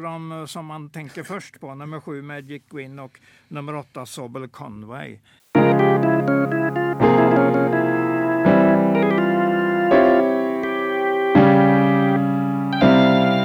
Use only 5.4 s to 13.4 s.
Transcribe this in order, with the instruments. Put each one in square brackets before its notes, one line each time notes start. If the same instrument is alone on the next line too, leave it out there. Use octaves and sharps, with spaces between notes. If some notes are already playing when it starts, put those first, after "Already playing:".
[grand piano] C#3 F3 G#3 [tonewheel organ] A#4
[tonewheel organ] G4
E4
C#4
E4
F4
[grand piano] C3 F3 A#3 F4 G#4
[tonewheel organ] E4
E4
C#4
C#4
E4
[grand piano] E3 G3 C4
[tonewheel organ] A#4
G#4
G4
F4
[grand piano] C4 E4 G4 C#5
[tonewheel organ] G4
[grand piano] C#3 G3 C#4
[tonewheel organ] G5
[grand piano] C3 G3 C4 E4 [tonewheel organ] F5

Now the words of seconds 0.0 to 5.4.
dem eh, som man tänker först på. Nummer sju Magic Win och nummer åtta Sobel Conway.